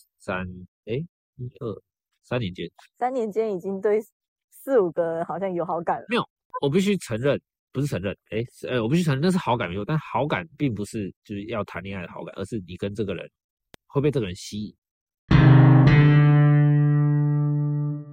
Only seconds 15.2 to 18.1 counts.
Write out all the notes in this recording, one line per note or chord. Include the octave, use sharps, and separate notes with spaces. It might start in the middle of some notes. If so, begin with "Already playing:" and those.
C3 D#3
D3